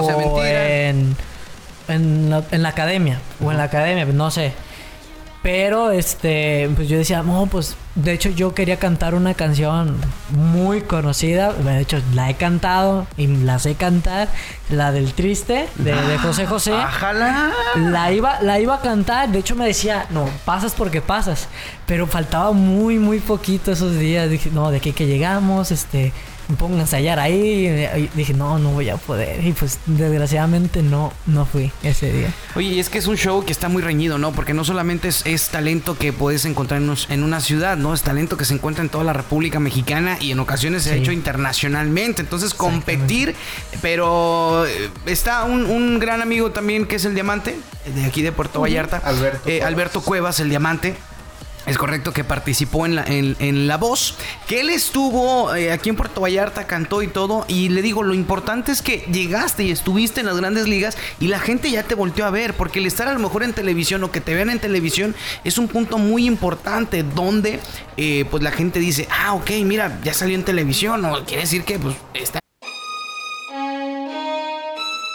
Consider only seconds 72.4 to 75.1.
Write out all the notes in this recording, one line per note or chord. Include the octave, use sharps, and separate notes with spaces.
D#6
C#4
D#4
E6